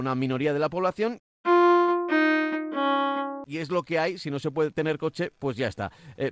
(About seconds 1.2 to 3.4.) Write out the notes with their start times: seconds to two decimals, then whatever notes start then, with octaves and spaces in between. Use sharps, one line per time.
1.45 F4
2.09 D#4
2.73 C#4